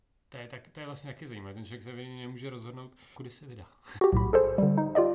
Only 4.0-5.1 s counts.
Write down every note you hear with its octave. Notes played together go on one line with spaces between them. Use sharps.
F#4 G4
B1 A2 B5
G#4 A4 C5
D3 G3
D#4
F4 G4 D5 D#5